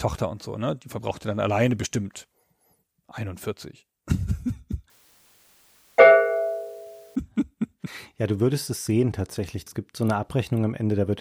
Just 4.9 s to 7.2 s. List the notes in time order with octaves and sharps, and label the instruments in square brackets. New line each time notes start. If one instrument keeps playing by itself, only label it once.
[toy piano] G#4 A#4 C5 E5 G5